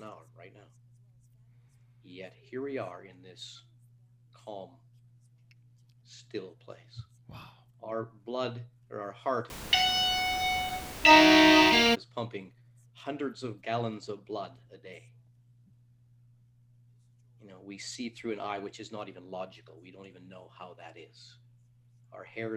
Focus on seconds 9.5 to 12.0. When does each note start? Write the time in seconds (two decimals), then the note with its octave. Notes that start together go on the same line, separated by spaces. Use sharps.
9.74 F#5
11.06 D#4 F#4 E5
11.72 A#3